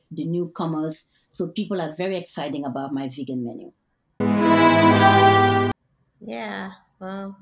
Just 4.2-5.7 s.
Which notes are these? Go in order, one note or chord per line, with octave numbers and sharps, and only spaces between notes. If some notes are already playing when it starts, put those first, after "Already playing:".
Already playing: G#2 E3 G#3 B3
E4
G4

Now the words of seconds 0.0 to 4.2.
The newcomers, so people are very exciting about my vegan menu.